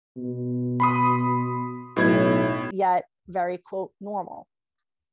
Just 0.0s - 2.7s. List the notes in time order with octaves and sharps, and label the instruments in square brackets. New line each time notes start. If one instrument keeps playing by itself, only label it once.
[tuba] B2
[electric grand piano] B5 C6 D#6
[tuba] B1 [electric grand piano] A2 E4 G#6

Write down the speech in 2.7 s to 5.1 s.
yet very quote normal.